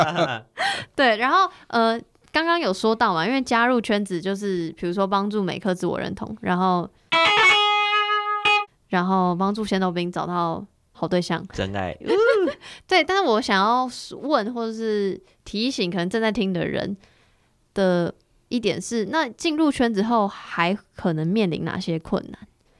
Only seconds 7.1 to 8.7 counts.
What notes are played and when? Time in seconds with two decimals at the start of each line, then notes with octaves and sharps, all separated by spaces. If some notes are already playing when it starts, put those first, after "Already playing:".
7.13 E4
7.25 G#4
7.37 A4
7.43 F#4
7.49 G#4
8.46 G#4